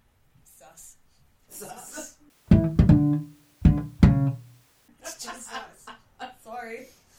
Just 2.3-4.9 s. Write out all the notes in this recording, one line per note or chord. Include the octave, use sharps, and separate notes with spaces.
E3
C#3
D3
D3
C#3